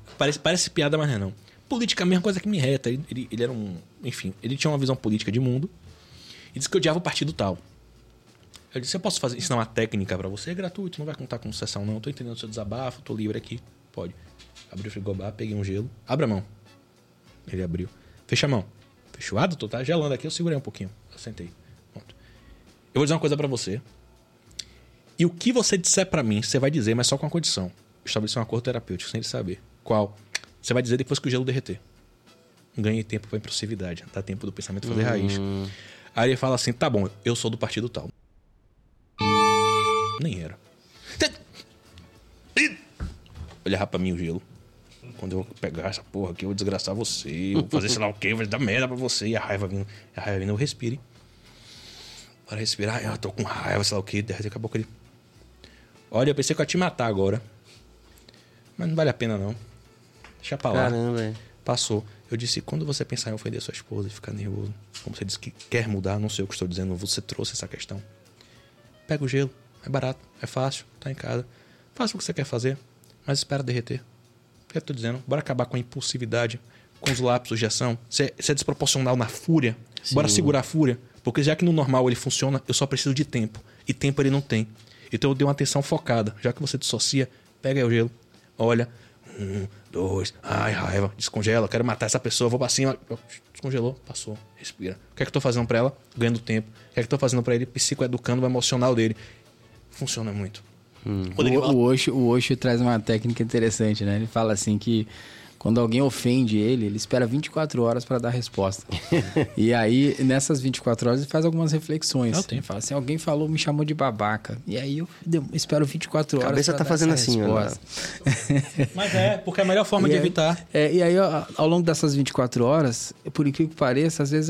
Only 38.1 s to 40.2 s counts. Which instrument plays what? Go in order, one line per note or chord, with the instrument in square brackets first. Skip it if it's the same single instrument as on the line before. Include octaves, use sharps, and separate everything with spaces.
[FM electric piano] G#2 [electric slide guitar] A4 [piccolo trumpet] D6